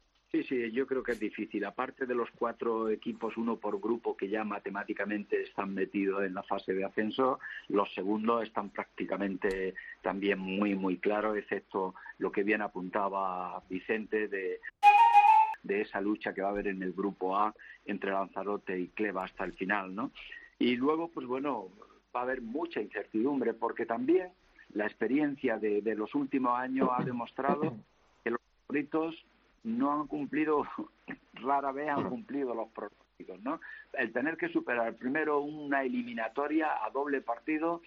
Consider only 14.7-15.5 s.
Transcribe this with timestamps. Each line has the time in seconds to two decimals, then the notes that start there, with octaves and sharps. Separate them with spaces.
14.83 G#5
14.98 A#5
15.13 G#5
15.27 A5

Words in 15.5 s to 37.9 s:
esa lucha que va a haber en el grupo A entre Lanzarote y Cleva hasta el final, ¿no? Y luego, pues bueno, va a haber mucha incertidumbre, porque también la experiencia de, de los últimos años ha demostrado que los favoritos no han cumplido, rara vez han cumplido los pronósticos, ¿no? El tener que superar primero una eliminatoria a doble partido